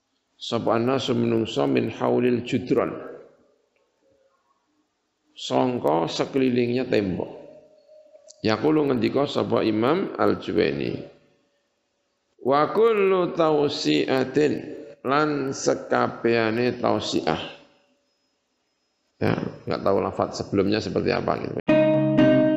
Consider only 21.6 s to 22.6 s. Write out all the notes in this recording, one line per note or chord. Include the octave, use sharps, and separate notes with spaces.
C#2 D#4
C#2
C3 D#4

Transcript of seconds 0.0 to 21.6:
sapa anasu menungso min haulil judron. Sangka sekelilingnya tembok. Yaqulu ngendika sapa Imam Al-Juwaini Wa kullu tausiatin lan sekabehane tausiah Ya, enggak tahu lafaz sebelumnya seperti apa gitu.